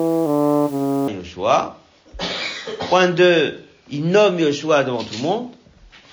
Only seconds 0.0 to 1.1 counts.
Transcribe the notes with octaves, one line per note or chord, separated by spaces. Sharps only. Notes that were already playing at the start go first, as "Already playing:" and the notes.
Already playing: E3
D3
C#3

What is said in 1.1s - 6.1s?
Yoshua. Point 2, il nomme Yoshua devant tout le monde.